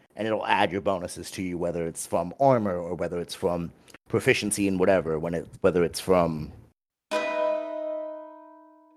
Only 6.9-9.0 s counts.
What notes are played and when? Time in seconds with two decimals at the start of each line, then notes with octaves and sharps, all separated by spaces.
7.11 D#4 B4 D#5 E5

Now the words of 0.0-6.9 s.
and it'll add your bonuses to you whether it's from armor or whether it's from proficiency in whatever when it whether it's from